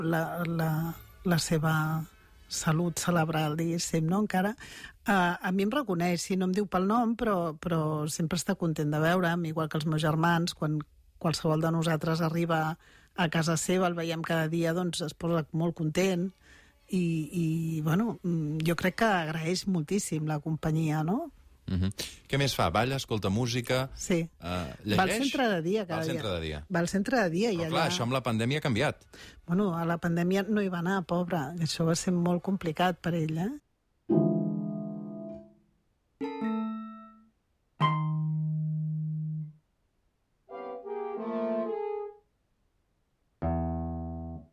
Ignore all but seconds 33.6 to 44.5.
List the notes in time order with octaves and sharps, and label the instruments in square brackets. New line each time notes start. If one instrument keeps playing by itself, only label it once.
[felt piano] D3 E3 F3 G#3 E4 F4
[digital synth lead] C#4 [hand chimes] A4 A#4 A5
[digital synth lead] A3 [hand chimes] E6 A#6
[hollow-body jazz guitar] D#3 C6
[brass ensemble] C2 B3 C#4 G4 B4 F5
A#3 G4 G#4
F3 A3 A#3
G#4 A4
[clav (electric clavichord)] E2